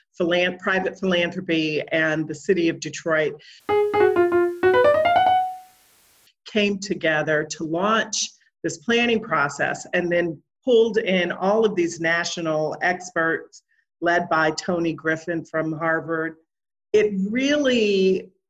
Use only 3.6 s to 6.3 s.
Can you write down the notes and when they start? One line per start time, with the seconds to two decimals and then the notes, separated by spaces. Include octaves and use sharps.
3.69 G#4
3.94 G#4
4.00 F#4
4.16 F4
4.32 F4
4.63 F#4
4.74 B4
4.84 D5
4.94 D#5
5.05 F5
5.16 F#5
5.26 F#5